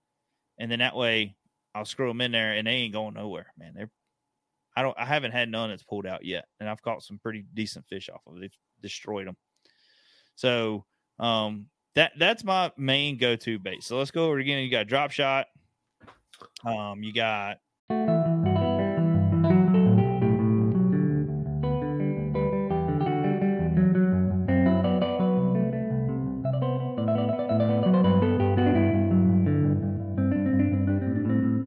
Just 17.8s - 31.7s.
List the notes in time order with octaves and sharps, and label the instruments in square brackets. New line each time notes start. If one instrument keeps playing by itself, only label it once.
[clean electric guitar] A3 F#4
E3 E5
E3
G2 F#4
E4
B3
G3
E3
G2
E3
E4
F#3 F#4
F#3
A4
A2
G4
B1
A2 G4
A2
B1
F#3
D3
D2
D2
D2
B3 B4
D3
G3
D2
G3 B4
G3
E2 G4
D3
G4
D3 F#4
G3
G3
E2
F#3
F#3
F#2
F#2
F#2 C4
F#3 E4
B3 D5
B3 D5
F#3 B4
C2
A3
A3
C2
C3
C2
C3 E5
D5
B3 C5
B3
A2 D5
E5
B3 D5
B3 E5
D5
A2 E5
D5
B3
F#3 D5
C5
G2 B4
B3 A4
G2 G4
B3 F#4
D4
G2 E4
G2
F#3
G2
D3
G2
G2
G2
G2 C4
G2 D4
C4
G2
D4
G2 C4
G3 D4
C4
A2
D4
A2 C4
A2